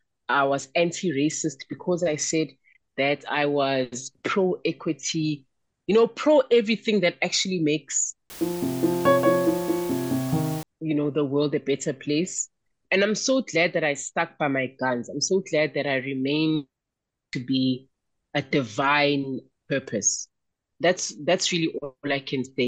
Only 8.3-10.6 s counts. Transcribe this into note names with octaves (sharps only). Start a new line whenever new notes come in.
F3
C3
F3
C3 C#5
F3 C#5
F3
F3
C3
C3
D#3